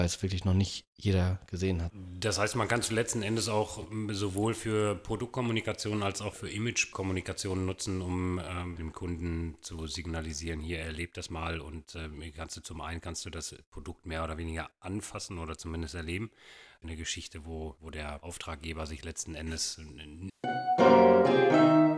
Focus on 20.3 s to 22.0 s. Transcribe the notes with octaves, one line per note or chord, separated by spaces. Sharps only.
F#5
F#2 G3 A#3 C#4 A#4 C5
C4 F4 G4 G#4
D#3 D#4 E5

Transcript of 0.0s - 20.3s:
weil es wirklich noch nicht jeder gesehen hat. Das heißt, man kann es letzten Endes auch sowohl für Produktkommunikation als auch für Imagekommunikation nutzen, um ähm, dem Kunden zu signalisieren, hier erlebt das mal und äh, kannst du zum einen kannst du das Produkt mehr oder weniger anfassen oder zumindest erleben. Eine Geschichte, wo, wo der Auftraggeber sich letzten Endes ein